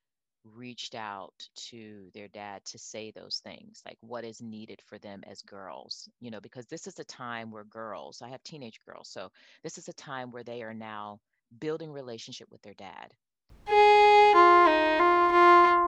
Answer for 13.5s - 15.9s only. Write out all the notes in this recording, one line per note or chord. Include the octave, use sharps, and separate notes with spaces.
G#4
F4
D#4
F4
F4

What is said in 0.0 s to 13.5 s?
reached out to their dad to say those things like what is needed for them as girls you know because this is a time where girls i have teenage girls so this is a time where they are now building relationship with their dad